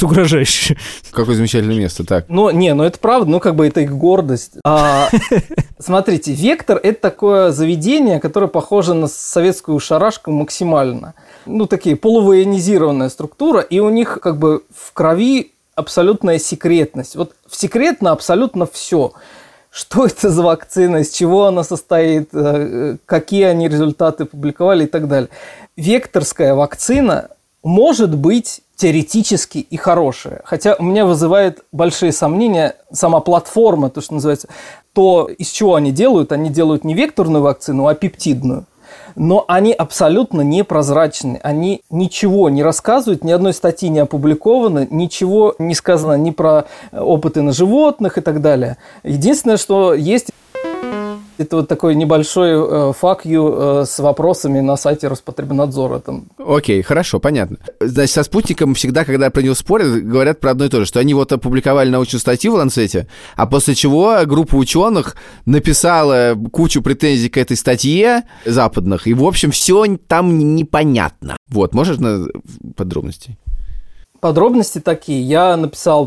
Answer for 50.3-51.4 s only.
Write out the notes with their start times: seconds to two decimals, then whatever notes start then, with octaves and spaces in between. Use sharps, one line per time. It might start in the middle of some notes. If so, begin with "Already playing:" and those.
50.55 C5
50.64 E4
50.73 F#4
50.83 B3
50.92 G#3